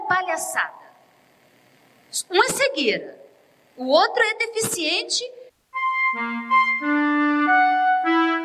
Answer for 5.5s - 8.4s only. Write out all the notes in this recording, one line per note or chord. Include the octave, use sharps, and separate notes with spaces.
C6
A#3
C6
D4
F#5
E4